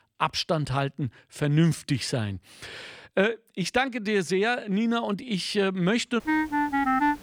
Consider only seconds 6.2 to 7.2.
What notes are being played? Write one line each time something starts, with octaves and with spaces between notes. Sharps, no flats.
D#4
D4
C#4
C4
D4